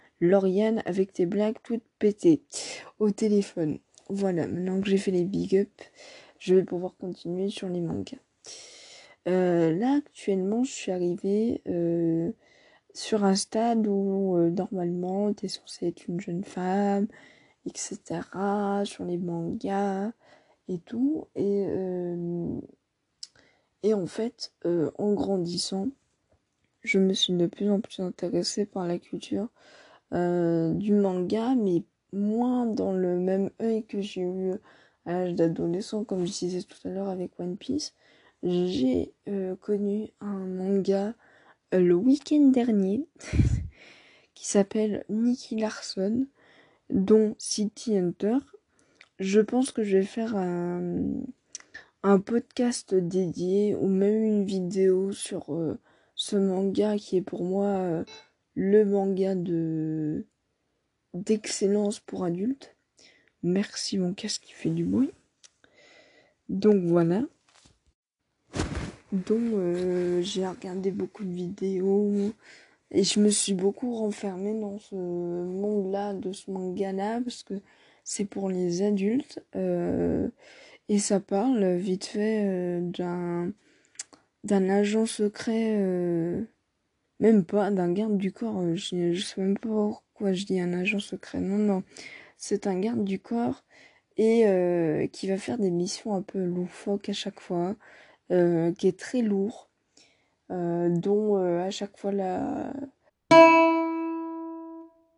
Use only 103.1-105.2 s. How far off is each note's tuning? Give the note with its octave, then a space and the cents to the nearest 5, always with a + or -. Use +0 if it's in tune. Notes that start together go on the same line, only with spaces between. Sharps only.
E4 -10